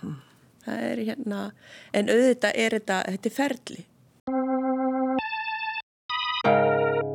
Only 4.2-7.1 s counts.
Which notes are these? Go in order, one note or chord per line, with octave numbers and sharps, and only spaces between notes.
C4
A5
B5 D#6
G#2 C#3 A#4 G5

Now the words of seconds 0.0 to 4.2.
Mm. það er hérna en auðvitað er þetta, þetta er ferli.